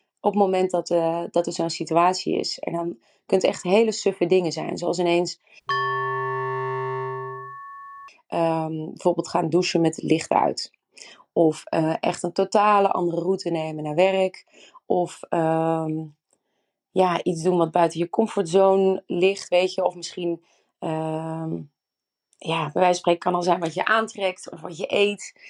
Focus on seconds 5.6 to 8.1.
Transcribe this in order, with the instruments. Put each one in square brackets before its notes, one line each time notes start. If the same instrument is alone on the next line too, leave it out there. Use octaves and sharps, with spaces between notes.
[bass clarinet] C3 [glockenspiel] C#6 A6